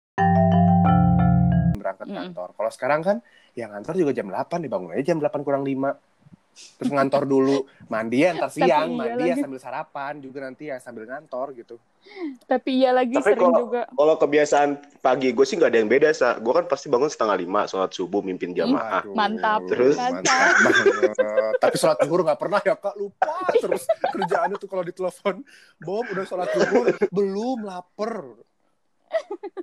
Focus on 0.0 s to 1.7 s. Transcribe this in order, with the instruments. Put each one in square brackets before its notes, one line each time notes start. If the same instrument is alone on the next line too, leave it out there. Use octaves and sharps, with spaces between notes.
[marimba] G2 F3 G5
E5
G2 F3 F5
G5
D2 C3 F3 G5
D2 C3 F3
E3